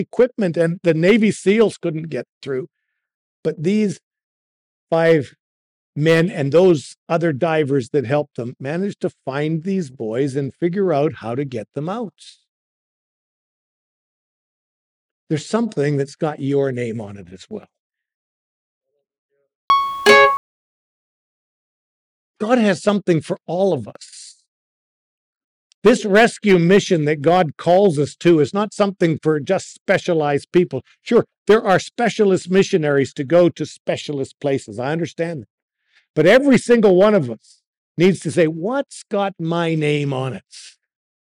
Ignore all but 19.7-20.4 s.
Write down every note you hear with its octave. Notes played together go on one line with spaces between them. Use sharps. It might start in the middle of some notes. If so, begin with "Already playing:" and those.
Already playing: C#6
G#4 C#5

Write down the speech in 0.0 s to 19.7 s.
equipment, and the Navy SEALs couldn't get through. But these five men and those other divers that helped them managed to find these boys and figure out how to get them out. There's something that's got your name on it as well.